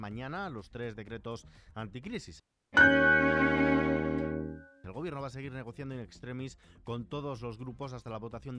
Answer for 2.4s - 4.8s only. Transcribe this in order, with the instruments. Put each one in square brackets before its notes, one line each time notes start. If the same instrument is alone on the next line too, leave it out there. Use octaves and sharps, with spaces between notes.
[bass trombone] D#2 [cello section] C#4 [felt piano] F#6 G6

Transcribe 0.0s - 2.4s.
mañana los tres decretos anticrisis.